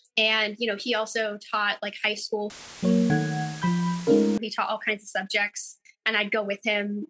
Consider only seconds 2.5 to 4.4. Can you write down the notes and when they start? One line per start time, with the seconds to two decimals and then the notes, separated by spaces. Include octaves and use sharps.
2.83 F#3 A#3 C#5
3.10 D#3 A3 F#5 G#6
3.62 F3 B5 G6
4.07 G#3 A3 C#4 D#4 F4 A#4